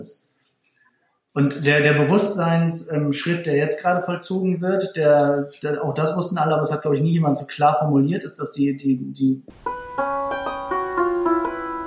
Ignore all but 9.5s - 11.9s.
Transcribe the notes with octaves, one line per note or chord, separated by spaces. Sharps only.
B4
C#4
G5
D#6
F#4
F4
E4
B4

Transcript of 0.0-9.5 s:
ist. Und der, der Bewusstseinsschritt, der jetzt gerade vollzogen wird, der, der, auch das wussten alle, aber es hat, glaube ich, nie jemand so klar formuliert, ist, dass die, die, die